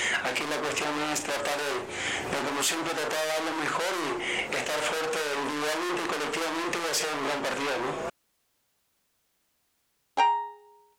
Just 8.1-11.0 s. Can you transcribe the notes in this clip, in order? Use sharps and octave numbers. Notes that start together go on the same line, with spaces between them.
G#4 G5 A#5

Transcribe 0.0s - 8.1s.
Aquí la cuestión es tratar de, de, como siempre, tratar de dar lo mejor y estar fuerte individualmente y colectivamente y hacer un gran partido, ¿no?